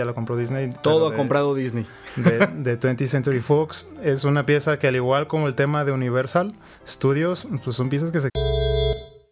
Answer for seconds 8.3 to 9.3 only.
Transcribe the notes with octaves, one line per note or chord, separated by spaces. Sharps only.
B1 C3 G#4 A4 E5